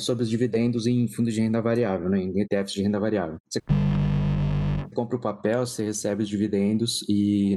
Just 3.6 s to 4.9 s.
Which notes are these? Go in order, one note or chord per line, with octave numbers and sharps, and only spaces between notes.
F#1 D3 G3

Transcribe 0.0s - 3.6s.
é sobre os dividendos em fundos de renda variável, né? em ETFs de renda variável. Você